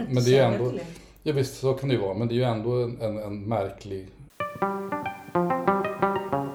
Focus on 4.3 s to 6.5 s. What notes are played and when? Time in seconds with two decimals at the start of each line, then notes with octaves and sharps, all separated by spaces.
4.40 D5
4.62 G3
4.92 D4
5.06 G5
5.35 F3
5.50 C4
5.68 G3
5.85 D#5
6.02 G3
6.16 A#5
6.33 C#3